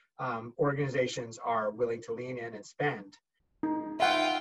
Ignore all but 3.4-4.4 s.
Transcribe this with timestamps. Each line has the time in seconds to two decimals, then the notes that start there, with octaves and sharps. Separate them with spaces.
3.63 D#4
4.00 F4 E5 F#5 G5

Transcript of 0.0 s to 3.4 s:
um, organizations are willing to lean in and spend